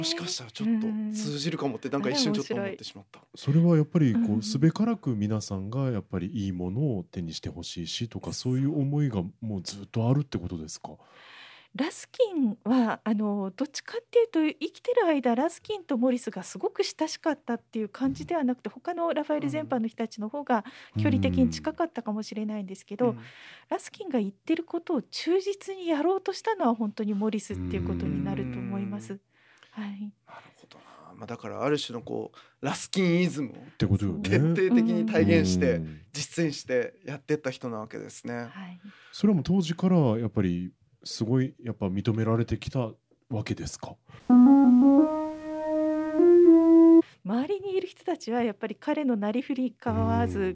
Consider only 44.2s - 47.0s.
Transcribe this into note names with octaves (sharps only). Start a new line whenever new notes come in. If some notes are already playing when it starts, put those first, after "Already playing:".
B3
C#4
B3
C#4
D#4
F4
E4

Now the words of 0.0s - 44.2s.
もしかしたらちょっと通じるかもってなんか一瞬ちょっと思ってしまった。それはやっぱりこうんうすべからく皆さんがやっぱりいいものを手にしてほしいしとかそういう思いがもうずっとあるってことですか。ラスキンはあのどっちかっていうと生きてる間ラスキンとモリスがすごく親しかったっていう感じではなくて他のラファエル全般の人たちの方が距離的に近かったかもしれないんですけど、うんラスキンが言ってることを忠実にやろうとしたのは本当にモリスっていうことになると思います。はい、なるほどな。まあだからある種のこうラスキンイズムをってことよね。徹底的に体現してうん実践してやってった人なわけですね。はい、それはもう当時からやっぱりすごいやっぱ認められてきたわけですか？